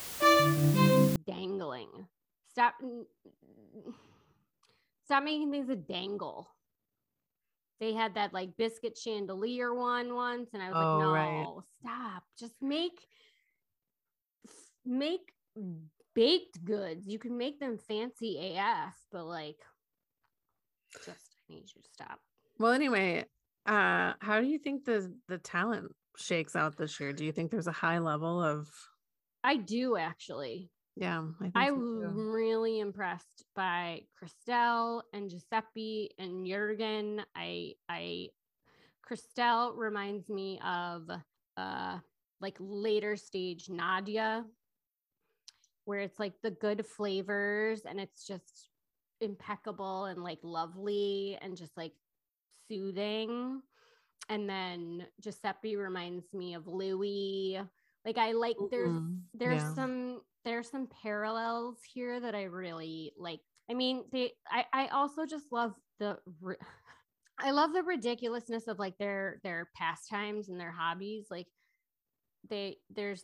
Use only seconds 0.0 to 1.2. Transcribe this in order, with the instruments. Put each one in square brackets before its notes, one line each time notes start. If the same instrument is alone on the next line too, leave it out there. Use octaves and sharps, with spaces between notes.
[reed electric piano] E4 [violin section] D5
[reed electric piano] D3
D3
[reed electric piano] G3 [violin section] C5
[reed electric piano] C4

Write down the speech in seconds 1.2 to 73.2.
dangling. Stop. Stop making things a dangle. They had that like biscuit chandelier one once, and I was Oh, like, no, right. stop. Just make make baked goods. You can make them fancy AF, but like just I need you to stop. well, anyway, uh, how do you think the the talent shakes out this year? Do you think there's a high level of, I do actually. Yeah, I I so, really impressed by Christelle and Giuseppe and Jurgen. I I Christelle reminds me of uh like later stage Nadia, where it's like the good flavors and it's just impeccable and like lovely and just like soothing. And then Giuseppe reminds me of Louis. Like I like there's Mhm. there's Yeah. some there's some parallels here that I really like. I mean, they I I also just love the I love the ridiculousness of like their their pastimes and their hobbies. Like they there's